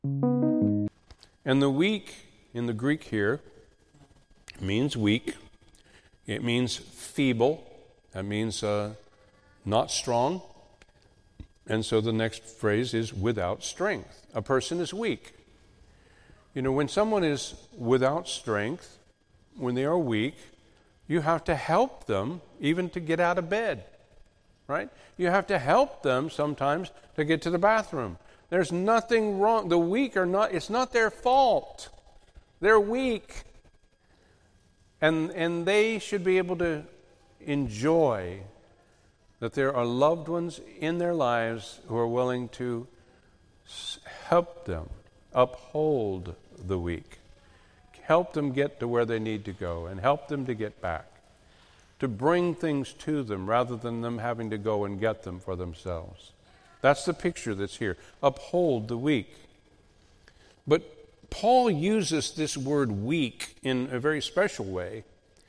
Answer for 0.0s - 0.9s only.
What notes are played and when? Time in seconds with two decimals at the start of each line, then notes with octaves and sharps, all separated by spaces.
0.04 C#3
0.23 B3
0.42 D#4
0.62 G#2